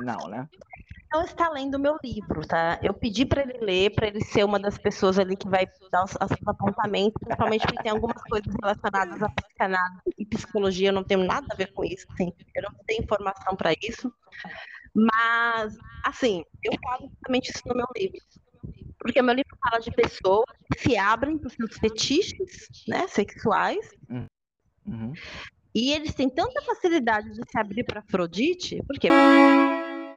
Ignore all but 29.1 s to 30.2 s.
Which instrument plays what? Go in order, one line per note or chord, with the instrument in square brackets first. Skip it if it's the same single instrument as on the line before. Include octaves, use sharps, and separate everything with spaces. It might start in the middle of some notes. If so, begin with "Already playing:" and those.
Already playing: [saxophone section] C#4 E4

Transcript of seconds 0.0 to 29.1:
Não, né? Não está lendo meu livro, tá? Eu pedi para ele ler, para ele ser uma das pessoas ali que vai dar os, os apontamentos, principalmente porque tem algumas coisas relacionadas à psicanálise e psicologia, eu não tenho nada a ver com isso, assim, eu não tenho informação para isso. Mas, assim, eu falo exatamente isso no meu livro. Porque meu livro fala de pessoas que se abrem para os seus fetiches, né, sexuais, Uhum. e eles têm tanta facilidade de se abrir para Afrodite, por quê?